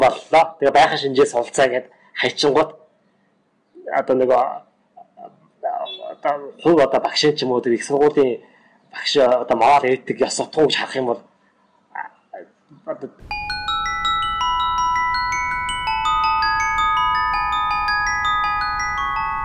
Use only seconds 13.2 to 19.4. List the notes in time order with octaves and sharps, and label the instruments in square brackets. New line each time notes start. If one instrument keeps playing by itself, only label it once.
[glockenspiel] G#5
F#6
E6
B6
E6
F#7
B5
E6
B5
B6
F#6
C#7
F#6
F#7
A5
D#6
A5
G#6
C#7
D#6
B5
A6
G#5
D#6
G#5
G#6
B6
D#6
G#5
F#6
B6
C#6
A5